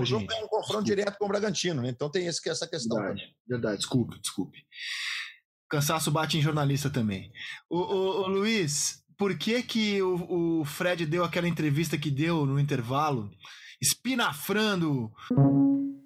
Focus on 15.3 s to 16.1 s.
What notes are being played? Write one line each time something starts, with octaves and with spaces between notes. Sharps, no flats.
B3
C#3
C#4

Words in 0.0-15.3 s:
O jogo tem um confronto direto com o Bragantino, né? Então tem esse, essa questão. Verdade, verdade, desculpe, desculpe. Cansaço bate em jornalista também. O, o, o Luiz, por que, que o, o Fred deu aquela entrevista que deu no intervalo? Espinafrando